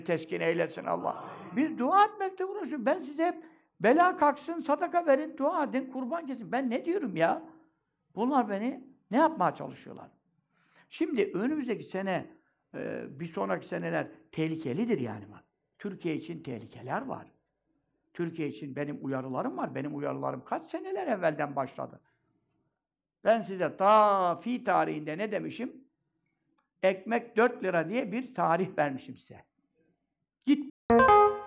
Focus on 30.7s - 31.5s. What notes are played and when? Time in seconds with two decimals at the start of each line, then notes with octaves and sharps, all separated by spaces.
30.90 A#3
30.99 C5
31.08 G#4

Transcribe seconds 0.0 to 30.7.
teskin eylesin Allah. Biz dua etmekte uğraşıyoruz. Ben size hep bela kalksın, sadaka verin, dua edin, kurban kesin. Ben ne diyorum ya? Bunlar beni ne yapmaya çalışıyorlar? Şimdi önümüzdeki sene, e, bir sonraki seneler tehlikelidir yani. Türkiye için tehlikeler var. Türkiye için benim uyarılarım var. Benim uyarılarım kaç seneler evvelden başladı. Ben size ta fi tarihinde ne demişim? Ekmek 4 lira diye bir tarih vermişim size. Git